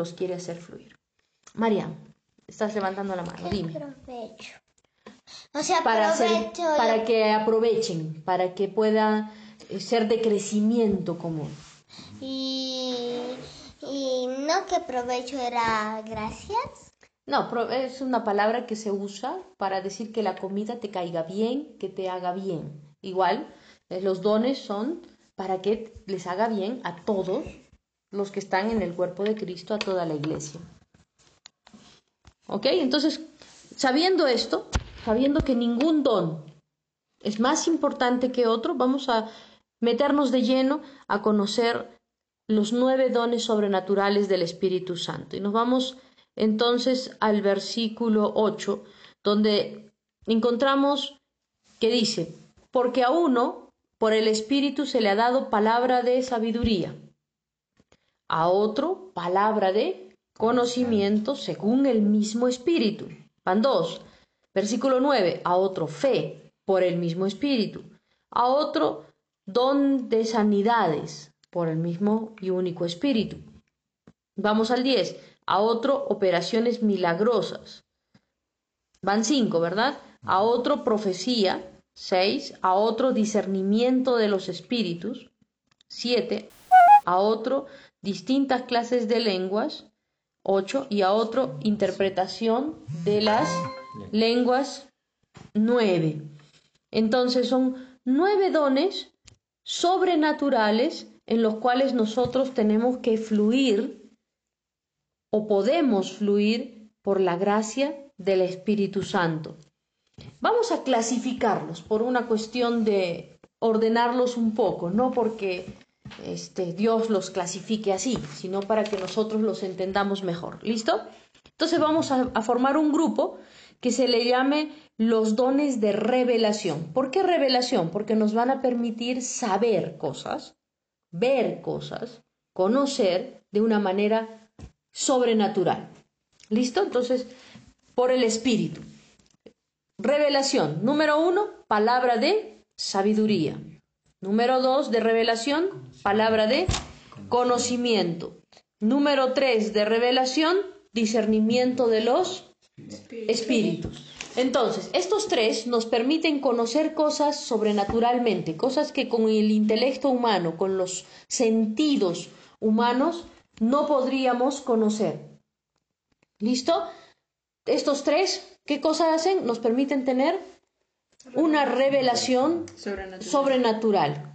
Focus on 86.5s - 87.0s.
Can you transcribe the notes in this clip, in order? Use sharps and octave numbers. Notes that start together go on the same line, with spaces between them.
F#5
F5
G#5